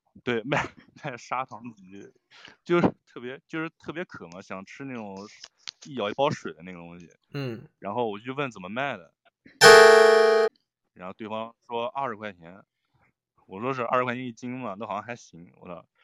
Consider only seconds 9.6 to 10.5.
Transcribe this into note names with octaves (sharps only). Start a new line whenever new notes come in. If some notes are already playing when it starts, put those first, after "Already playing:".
A3 G#4 A#4 F#5 G5 A5